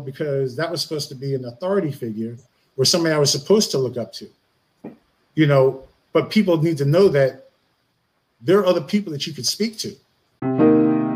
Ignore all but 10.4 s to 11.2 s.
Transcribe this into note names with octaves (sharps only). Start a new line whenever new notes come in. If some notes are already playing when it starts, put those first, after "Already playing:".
C3
D#3 A#3 D#4 A#4